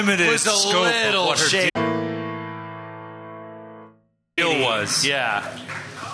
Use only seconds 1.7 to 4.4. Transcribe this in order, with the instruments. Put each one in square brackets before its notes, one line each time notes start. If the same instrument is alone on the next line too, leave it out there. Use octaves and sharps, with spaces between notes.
[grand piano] A2 E3 A3 A#3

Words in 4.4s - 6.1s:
deal was. Yeah,